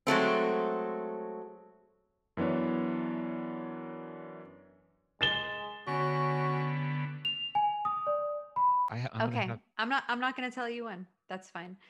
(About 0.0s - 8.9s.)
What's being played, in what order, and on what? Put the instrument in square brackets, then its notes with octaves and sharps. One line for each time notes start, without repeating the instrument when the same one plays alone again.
[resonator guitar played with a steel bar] F#3 G#3 A3 C4
[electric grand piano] F#2 E3 B3 D4 C#5
[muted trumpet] G#3 [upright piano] A6 E7 G7
[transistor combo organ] D3 B3 [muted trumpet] C#4 [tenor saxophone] F#4
[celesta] F7
G#5
D#6
D5
B5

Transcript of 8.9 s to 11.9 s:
I I'm okay, have- I'm not. I'm not going to tell you when. That's fine.